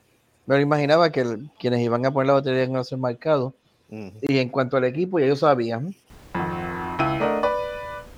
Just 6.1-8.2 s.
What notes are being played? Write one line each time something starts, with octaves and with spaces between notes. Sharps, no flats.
G#1 F2
C#2 E4 D#7
A3 D4 A#4 D#5 F#5
B4 D5